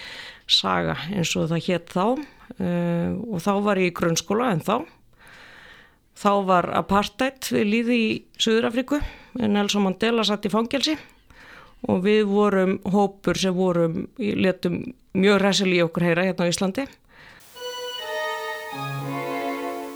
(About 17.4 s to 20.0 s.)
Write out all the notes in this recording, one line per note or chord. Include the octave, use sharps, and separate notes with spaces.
B4 F#6
A4 D#5 A#5 A#6
C#3 G#5 D#6
C#4 F4 A4 B4